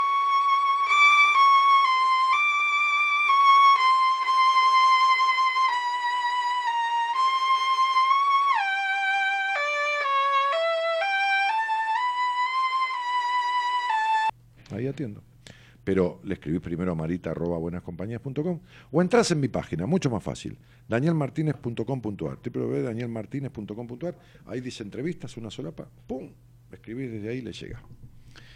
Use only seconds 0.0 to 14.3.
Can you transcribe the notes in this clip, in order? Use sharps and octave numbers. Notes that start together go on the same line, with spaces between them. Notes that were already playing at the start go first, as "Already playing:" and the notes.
Already playing: C#6
D6
C#6
C6
D6
C#6
C6
C6
B5
A#5
C6
C#6
G5
D5
C#5
E5
G5
A5
B5
C6
B5
A5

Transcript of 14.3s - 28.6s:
Ahí atiendo. Pero le escribís primero a marita arroba buenascompañías.com o entras en mi página, mucho más fácil, danielmartinez.com.ar, www.danielmartinez.com.ar, ahí dice entrevistas, una solapa, ¡pum! Escribís desde ahí le llega.